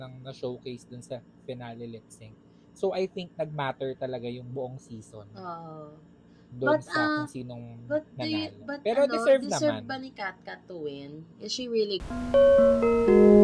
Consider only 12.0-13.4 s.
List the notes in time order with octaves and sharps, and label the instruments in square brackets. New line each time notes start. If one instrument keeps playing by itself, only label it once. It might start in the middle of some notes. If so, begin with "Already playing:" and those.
[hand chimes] B3
C#5
A#3
A#4
[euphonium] G#3 [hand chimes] F#4